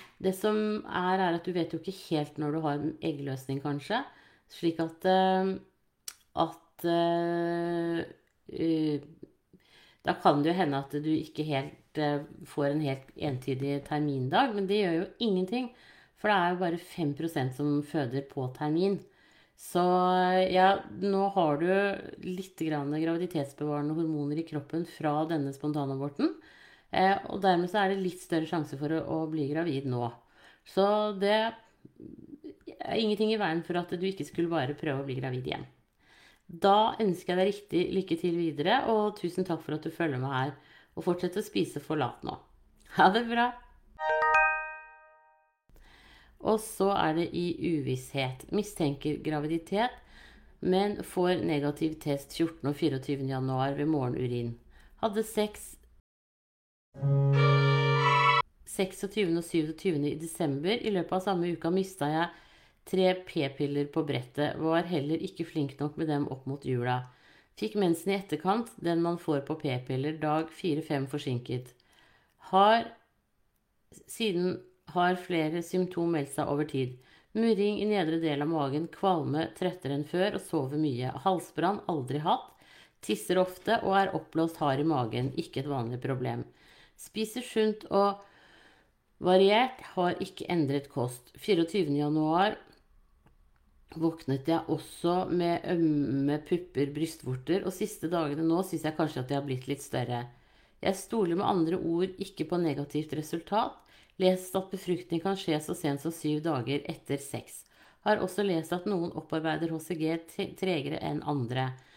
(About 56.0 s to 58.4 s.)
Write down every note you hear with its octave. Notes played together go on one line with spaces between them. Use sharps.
C#3
A#4 D5
B5 C#6 E6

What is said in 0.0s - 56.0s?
Det som er, er at du vet jo ikke helt når du har en eggløsning, kanskje. Slik at uh, at uh, da kan det jo hende at du ikke helt uh, får en helt entydig termindag, men det gjør jo ingenting. For det er jo bare 5 som føder på termin. Så ja, nå har du litt graviditetsbevarende hormoner i kroppen fra denne spontanaborten. Eh, og dermed så er det litt større sjanse for å, bli gravid nå. Så det er ingenting i veien for at du ikke skulle bare prøve å bli gravid igjen. Da ønsker jeg deg riktig lykke til videre, og tusen takk for at du følger med her. Og fortsett å spise forlat nå. Ha det bra! Og så er det i uvisshet. Mistenker graviditet, men får negativ test 14. og 24. januar ved morgenurin. Hadde sex